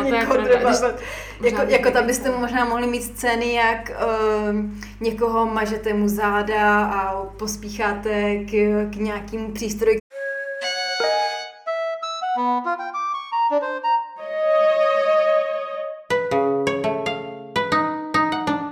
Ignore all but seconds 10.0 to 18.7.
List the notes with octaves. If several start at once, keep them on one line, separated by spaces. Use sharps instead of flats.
C#5
F#5
A#4 D#5 G#5
E5
E6
F#5
B3
F4
G5
D6
C#6
A#5
D4
C5
A#5
C#5 D#5
B4
C#3
C#5
A3
F5
B4
D#4
D#4
F#5
D4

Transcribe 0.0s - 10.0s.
někoho drbat. Jako, jako tam byste možná mohli mít scény, jak uh, někoho mažete mu záda a pospícháte k, k nějakému přístroji,